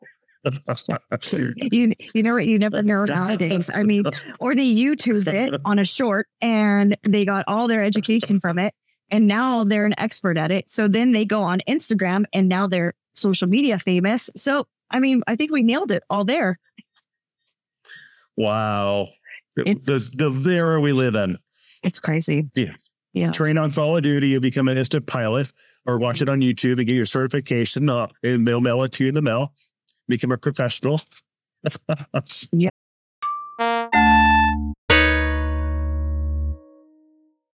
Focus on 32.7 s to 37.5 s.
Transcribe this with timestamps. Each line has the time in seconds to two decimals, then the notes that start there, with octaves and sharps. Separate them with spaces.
33.22 D6
33.60 A#3
33.93 D2 A3 A5
34.90 D2 D#4 B4 C#5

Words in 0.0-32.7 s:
you you know what you never know nowadays. I mean, or they YouTube it on a short and they got all their education from it and now they're an expert at it. So then they go on Instagram and now they're social media famous. So, I mean, I think we nailed it all there. Wow. It's, the, the era we live in. It's crazy. Yeah. Yeah. Train on Call of Duty, you become an instant pilot or watch it on YouTube and get your certification uh, and they'll mail it to you in the mail. Become a professional. yeah.